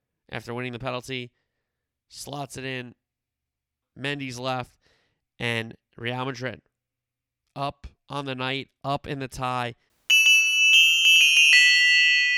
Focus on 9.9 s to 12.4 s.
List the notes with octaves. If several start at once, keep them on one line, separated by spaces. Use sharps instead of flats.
E7 F#7
E7 F#7
F7 G7
E7 F#7
F#7
D#7 F7
D#7 F7
B6